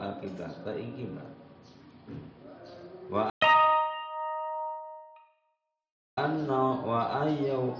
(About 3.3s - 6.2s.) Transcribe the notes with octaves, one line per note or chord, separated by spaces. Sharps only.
D#5 A#5 D#6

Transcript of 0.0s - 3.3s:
al kiblata ing kiblat wa